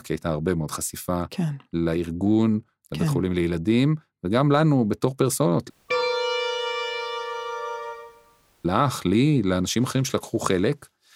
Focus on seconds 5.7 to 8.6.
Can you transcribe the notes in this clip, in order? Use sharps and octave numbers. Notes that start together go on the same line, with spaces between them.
A#4 B4 D5 D6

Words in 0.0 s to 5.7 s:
כי הייתה הרבה מאוד חשיפה כן. לארגון, כן. לבית חולים לילדים, וגם לנו בתור פרסונות,